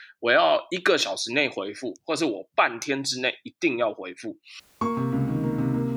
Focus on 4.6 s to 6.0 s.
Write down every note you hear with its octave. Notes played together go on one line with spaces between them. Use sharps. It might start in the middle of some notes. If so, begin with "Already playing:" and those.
A#3 C#6
C3
C#2
D#3
A#3
C3
A#3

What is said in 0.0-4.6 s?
我要一个小时内回复，或者是我半天之内一定要回复。